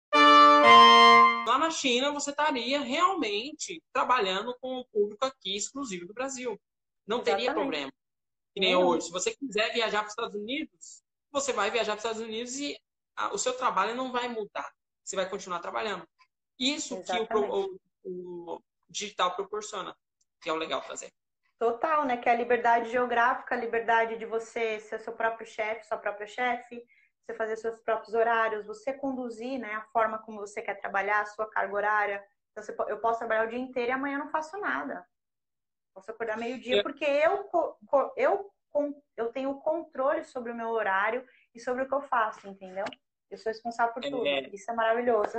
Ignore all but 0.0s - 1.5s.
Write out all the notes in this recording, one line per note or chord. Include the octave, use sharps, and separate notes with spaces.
D4 A4 D5
A#3 C6